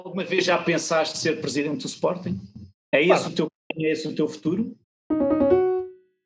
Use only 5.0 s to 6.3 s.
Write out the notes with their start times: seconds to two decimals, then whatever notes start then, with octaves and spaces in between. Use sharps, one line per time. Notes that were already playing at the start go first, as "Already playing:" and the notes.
5.10 D#4
5.20 C#4
5.30 D#4
5.40 C#4
5.50 F#4